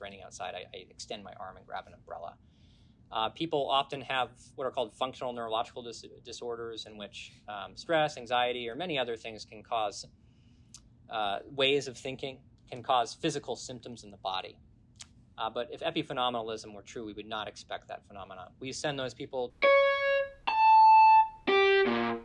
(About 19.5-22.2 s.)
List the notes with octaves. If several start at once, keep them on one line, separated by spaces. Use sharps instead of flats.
C#5
A5
G4
A#2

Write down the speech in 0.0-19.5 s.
raining outside, I, I extend my arm and grab an umbrella. Uh, people often have what are called functional neurological dis- disorders, in which um, stress, anxiety, or many other things can cause uh, ways of thinking, can cause physical symptoms in the body. Uh, but if epiphenomenalism were true, we would not expect that phenomenon. We send those people